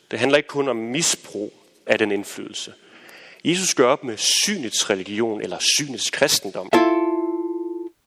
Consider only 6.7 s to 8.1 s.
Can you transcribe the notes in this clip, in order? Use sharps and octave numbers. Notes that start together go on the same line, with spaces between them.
E4 F4 A4 E5